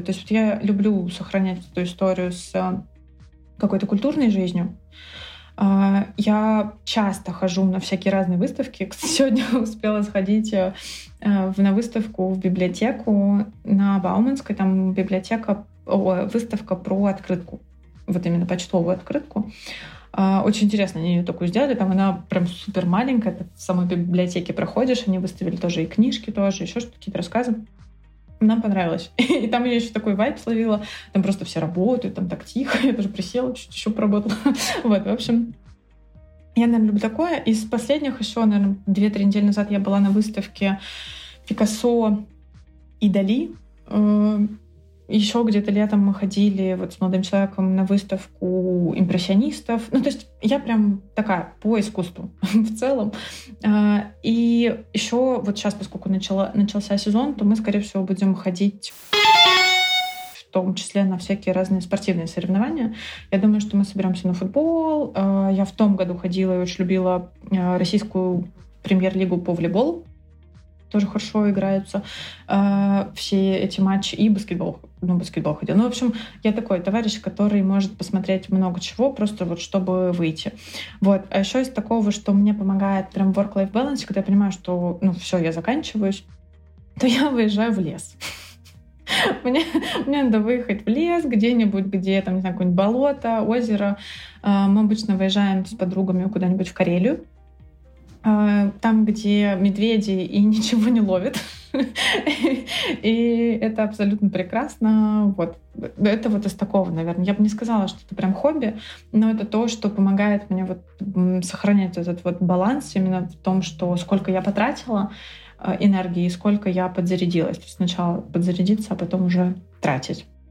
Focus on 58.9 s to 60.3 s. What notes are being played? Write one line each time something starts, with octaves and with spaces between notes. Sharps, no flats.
G#4
A5
F5
F#4
F#5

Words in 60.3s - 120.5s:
в том числе на всякие разные спортивные соревнования. Я думаю, что мы соберемся на футбол. А, я в том году ходила и очень любила а, российскую премьер-лигу по волейболу тоже хорошо играются все эти матчи, и баскетбол, ну, баскетбол ходил. Ну, в общем, я такой товарищ, который может посмотреть много чего, просто вот чтобы выйти. Вот. А еще из такого, что мне помогает прям work-life balance, когда я понимаю, что, ну, все, я заканчиваюсь, то я выезжаю в лес. Мне, мне надо выехать в лес где-нибудь, где там, не знаю, какое-нибудь болото, озеро. А, мы обычно выезжаем с подругами куда-нибудь в Карелию. А, там, где медведи и ничего не ловят. И это абсолютно прекрасно. Вот. Это вот из такого, наверное. Я бы не сказала, что это прям хобби, но это то, что помогает мне вот сохранять этот вот баланс именно в том, что сколько я потратила а, энергии, сколько я подзарядилась. То есть сначала подзарядиться, а потом уже тратить.